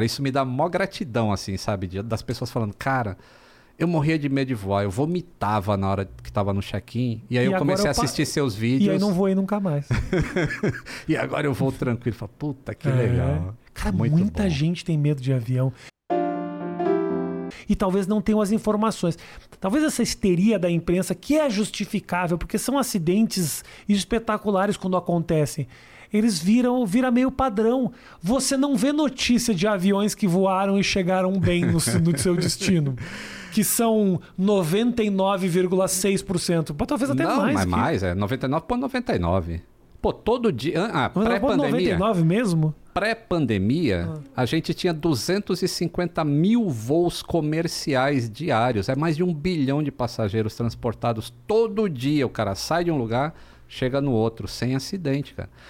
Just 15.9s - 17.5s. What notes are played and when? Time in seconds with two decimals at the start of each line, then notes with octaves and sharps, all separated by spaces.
16.10 F3 D4 F4
16.35 F3
16.60 F3
16.79 F4
16.85 F3 E4 G4
17.10 F2